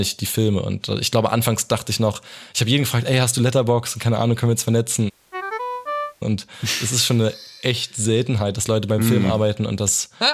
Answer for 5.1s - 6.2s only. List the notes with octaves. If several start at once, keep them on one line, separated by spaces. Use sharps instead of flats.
F#4
G4
A4
B4
D5